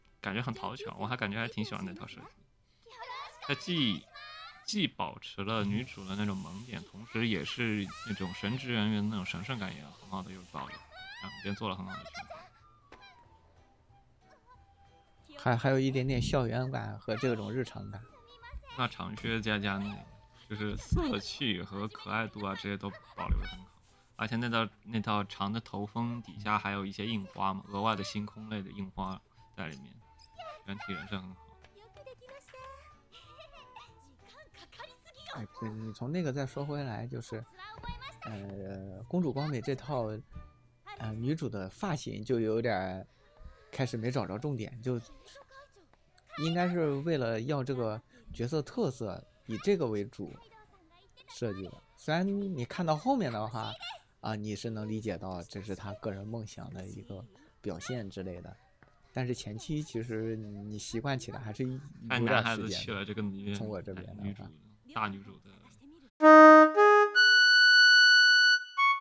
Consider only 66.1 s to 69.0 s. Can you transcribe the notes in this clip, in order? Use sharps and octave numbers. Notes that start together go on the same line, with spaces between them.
D#4
G#4
F#6
C#6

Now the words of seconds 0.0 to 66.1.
感觉很讨巧，我还感觉还挺喜欢那套设计。它既既保持了女主的那种萌点，同时也是那种神职人员的那种神圣感也很好的有保留，两边做了很好的区分。还还有一点点校园感和这种日常感。那长靴加加那就是色气和可爱度啊，这些都保留的很好。而且那套那套长的头风底下还有一些印花嘛，额外的星空类的印花在里面，整体人是很好。哎，对你从那个再说回来，就是，呃，公主光美这套，呃，女主的发型就有点儿开始没找着重点，就应该是为了要这个角色特色，以这个为主设计的。虽然你看到后面的话，啊，你是能理解到这是她个人梦想的一个表现之类的，但是前期其实你习惯起来还是有太点时间从我这边的话大女主的